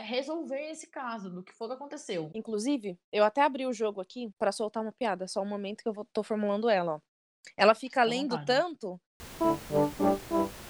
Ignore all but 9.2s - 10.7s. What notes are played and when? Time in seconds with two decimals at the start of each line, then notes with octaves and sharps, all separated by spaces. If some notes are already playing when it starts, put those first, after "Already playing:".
9.39 D3 A3 E4
9.70 G2 D3 G3 D4
9.99 A2 G3 D4 G4
10.29 G2 G3 E4